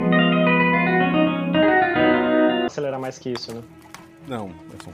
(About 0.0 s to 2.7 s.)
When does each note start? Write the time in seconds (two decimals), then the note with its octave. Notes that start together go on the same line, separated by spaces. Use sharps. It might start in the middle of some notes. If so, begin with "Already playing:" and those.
Already playing: F3 G#3 B3
0.12 D#5
0.19 F5
0.32 D#5
0.47 B4
0.60 B4
0.73 F4
0.87 F#4
1.00 C#4
1.14 D#4
1.27 C#4
1.55 D#4
1.63 G#4
1.68 F#4
1.82 F4
1.96 F#3 B3 D#4
2.14 F4
2.22 D#4
2.49 F4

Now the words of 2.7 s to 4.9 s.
acelerar mais que isso, né? Não, são